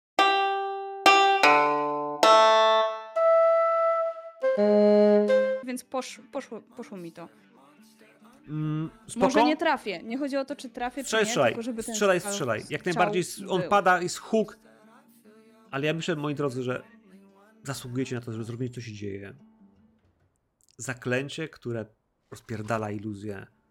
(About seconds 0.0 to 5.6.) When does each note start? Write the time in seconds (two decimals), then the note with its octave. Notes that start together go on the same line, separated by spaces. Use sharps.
0.19 G4
1.06 G4
1.43 D3
2.23 A3
3.17 E5
4.43 C5
4.58 G#3
5.29 C5